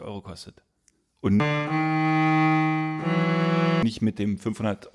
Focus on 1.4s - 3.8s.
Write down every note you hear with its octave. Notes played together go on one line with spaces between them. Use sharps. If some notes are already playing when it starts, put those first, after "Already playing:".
Already playing: D3
D#3
E3 F#3